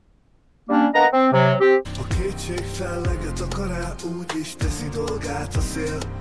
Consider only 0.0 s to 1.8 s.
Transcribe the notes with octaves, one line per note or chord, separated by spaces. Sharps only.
G3 A#3 C#4 D4
A#3 B3 D4 D#5 F#5 A#5
C4
C3 F#3
C4 G4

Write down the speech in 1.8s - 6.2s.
A kétség felleget akar el, úgy is teszi dolgát a szél.